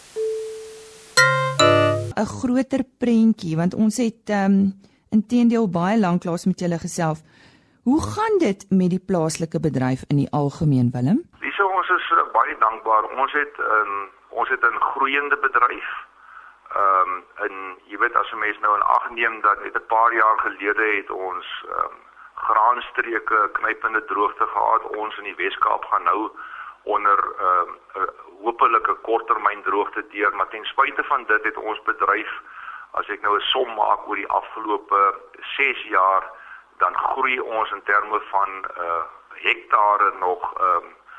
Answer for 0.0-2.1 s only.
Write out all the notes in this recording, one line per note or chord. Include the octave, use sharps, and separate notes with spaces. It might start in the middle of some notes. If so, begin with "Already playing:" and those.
A4
C#3 C5 F6 A#6 B6
G#2 D4 F4 B4 D#5 E6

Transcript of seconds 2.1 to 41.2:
'n groter prentjie want ons het um intedeel baie lank laas met julle gesels. Hoe gaan dit met die plaaslike bedryf in die algemeen Willem? Dis ons is uh, baie dankbaar. Ons het 'n um, ons het 'n groeiende bedryf ehm um, in jy weet as 'n mens nou in ag neem dat net 'n paar jaar gelede het ons ehm um, graanstreke knypende droogte gehad. Ons in die Wes-Kaap gaan nou onder ehm um, hopelike korttermyn droogte deur, maar ten spyte van dit het ons bedryf as ek nou 'n som maak oor die afgelope 6 jaar dan groei ons in terme van uh hektare nog ehm um,